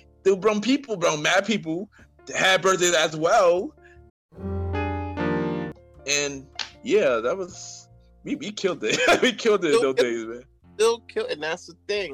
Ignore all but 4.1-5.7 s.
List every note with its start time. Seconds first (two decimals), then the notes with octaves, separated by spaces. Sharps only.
4.34 F2 G3
4.73 D4 G#4 D#7
5.17 D#3 F3 G3 A#3 D4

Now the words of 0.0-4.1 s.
There were people, bro, mad people had birthdays as well.